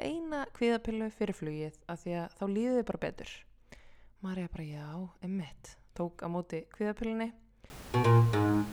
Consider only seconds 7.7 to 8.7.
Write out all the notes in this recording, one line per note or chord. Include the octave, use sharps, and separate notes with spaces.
B2
A#2
G#2